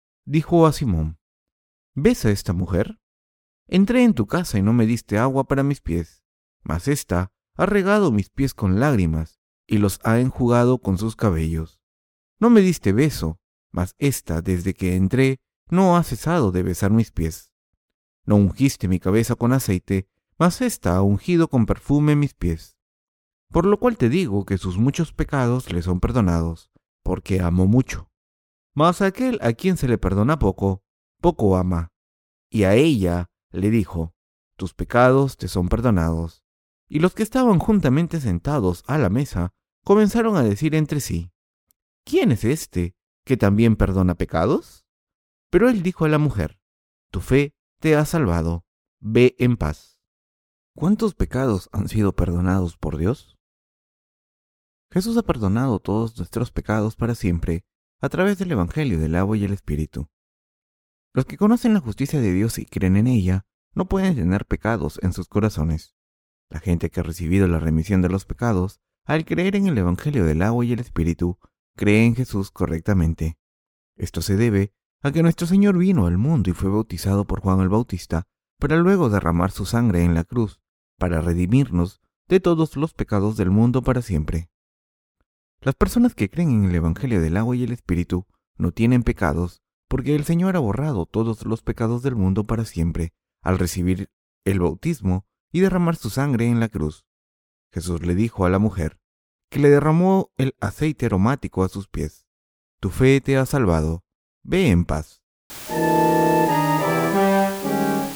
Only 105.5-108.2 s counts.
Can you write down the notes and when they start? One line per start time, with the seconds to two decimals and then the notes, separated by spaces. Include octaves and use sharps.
105.70 D2 E3 A#3 D#5 A5
106.48 D#3 D4 G#4 A#5
106.80 E2 C3 E4 D5
107.11 G3
107.63 D#3 G3 G#3 C#4 G4